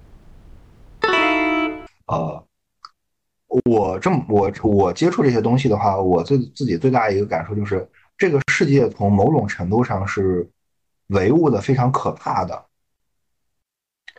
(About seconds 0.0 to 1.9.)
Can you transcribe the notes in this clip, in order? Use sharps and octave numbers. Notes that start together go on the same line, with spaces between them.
D#4 E4 F#4 A4 F5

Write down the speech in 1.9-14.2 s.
呃，我这么我我接触这些东西的话，我自自己最大的一个感受就是，这个世界从某种程度上是唯物的，非常可怕的，